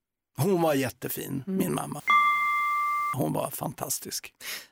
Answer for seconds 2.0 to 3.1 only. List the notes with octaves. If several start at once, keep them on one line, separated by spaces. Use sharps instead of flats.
D6 C7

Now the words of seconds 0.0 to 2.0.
Hon var jättefin, min mamma.